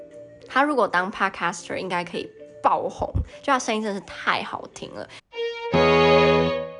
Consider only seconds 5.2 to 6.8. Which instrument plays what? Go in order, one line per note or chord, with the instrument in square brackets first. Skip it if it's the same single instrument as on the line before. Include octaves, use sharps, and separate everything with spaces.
[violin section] A#4
[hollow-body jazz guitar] E2 [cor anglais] G#4 [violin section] B4 C#5 D#5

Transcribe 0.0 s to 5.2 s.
他如果当 podcaster 应该可以 爆红，就他声音真是太好听了。